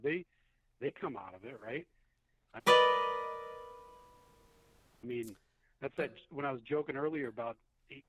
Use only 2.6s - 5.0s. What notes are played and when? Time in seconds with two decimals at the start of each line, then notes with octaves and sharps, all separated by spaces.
2.66 A#4 B4 D5 D#5